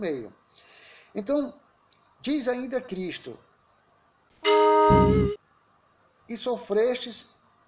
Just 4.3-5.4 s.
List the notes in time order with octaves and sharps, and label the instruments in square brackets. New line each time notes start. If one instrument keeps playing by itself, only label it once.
[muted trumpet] D#4 [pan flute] G#4
[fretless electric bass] C2 F#2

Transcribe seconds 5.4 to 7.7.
E sofrestes